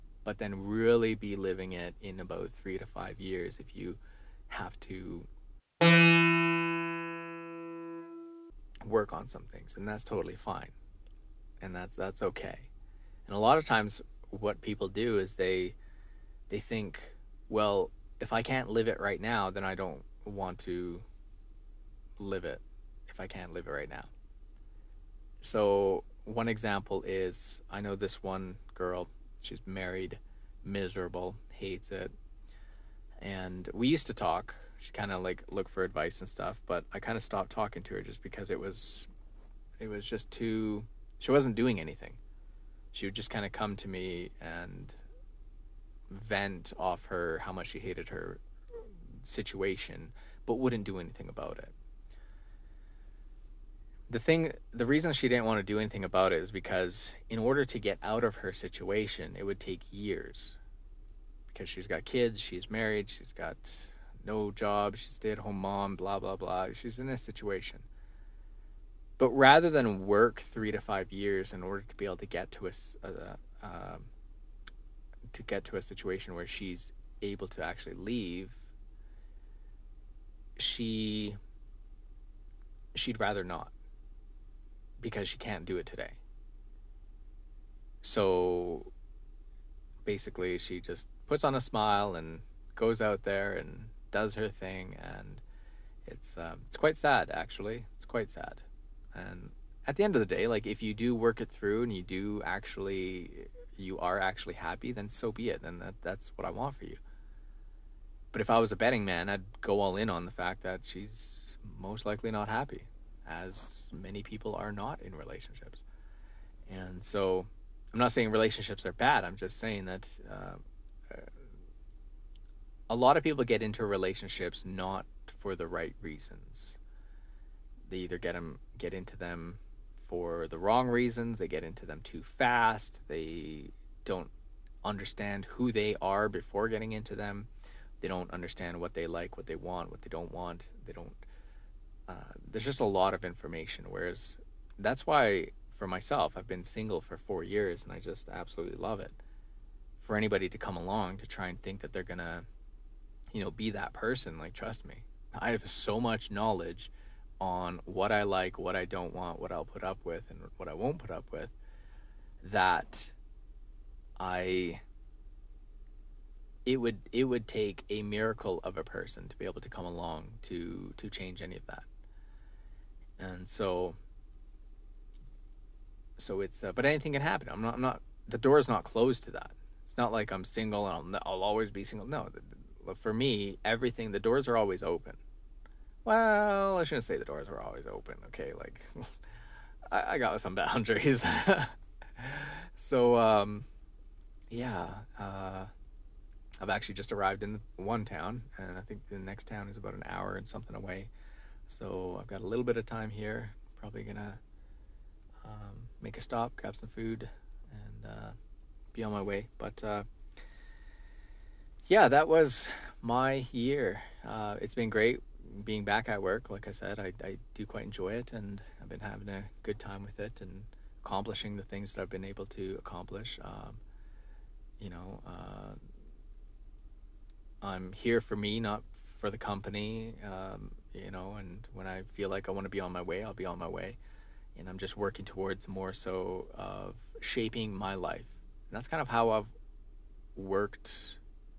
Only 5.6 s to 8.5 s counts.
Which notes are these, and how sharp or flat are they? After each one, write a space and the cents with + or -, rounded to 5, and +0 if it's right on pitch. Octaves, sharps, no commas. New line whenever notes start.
E3 +25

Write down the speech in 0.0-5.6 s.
but then really be living it in about three to five years if you have to